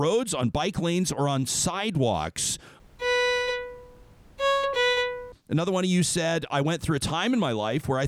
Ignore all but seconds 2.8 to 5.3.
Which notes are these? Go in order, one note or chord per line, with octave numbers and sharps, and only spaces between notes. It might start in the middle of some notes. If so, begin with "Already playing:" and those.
B4
C#5
B4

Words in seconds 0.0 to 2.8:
roads, on bike lanes, or on sidewalks.